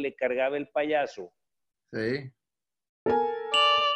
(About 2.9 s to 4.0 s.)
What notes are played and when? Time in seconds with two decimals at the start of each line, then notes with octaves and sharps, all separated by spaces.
3.06 A4 A#4 G#5
3.54 D5 F7 F#7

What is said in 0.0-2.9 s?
le cargaba el payaso. Sí.